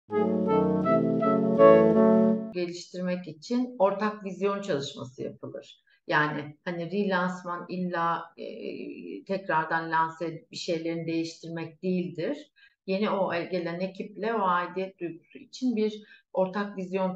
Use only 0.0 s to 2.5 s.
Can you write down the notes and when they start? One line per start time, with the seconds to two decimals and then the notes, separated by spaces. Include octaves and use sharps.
0.11 G#2 F#3 A3 G#4
0.47 F#2 D#3 F#3 A3 A4
0.84 C3 E3 A3 E5
1.21 C#3 F#3 A3 E5
1.57 F#2 E3 A3 C#5
1.94 C#3 F#3 A3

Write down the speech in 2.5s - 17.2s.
geliştirmek için ortak vizyon çalışması yapılır. Yani hani relansman illa e, tekrardan lanse bir şeylerin değiştirmek değildir. Yeni o gelen ekiple o aidiyet duygusu için bir ortak vizyon